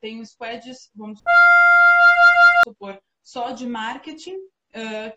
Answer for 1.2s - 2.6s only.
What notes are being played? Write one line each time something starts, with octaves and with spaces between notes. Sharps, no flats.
F5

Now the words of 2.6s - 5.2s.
supor, só de marketing, uh,